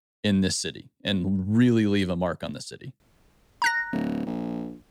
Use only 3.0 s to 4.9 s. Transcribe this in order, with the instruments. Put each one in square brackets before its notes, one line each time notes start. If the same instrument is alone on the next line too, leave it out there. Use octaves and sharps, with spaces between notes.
[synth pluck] A#5 F#6 A#6
[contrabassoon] D1
A#1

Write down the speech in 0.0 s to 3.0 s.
in this city and really leave a mark on the city.